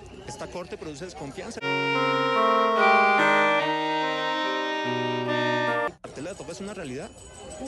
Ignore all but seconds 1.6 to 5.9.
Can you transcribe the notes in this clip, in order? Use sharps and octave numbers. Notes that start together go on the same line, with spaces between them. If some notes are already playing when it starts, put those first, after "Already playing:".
Already playing: C#3 F#3 A#4
C4
A3
G#3 G4
D#3 D4
D#3 D#4
C4
G3
B2
D4 D#4
A#3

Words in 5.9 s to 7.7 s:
El cartel de la toca es una realidad.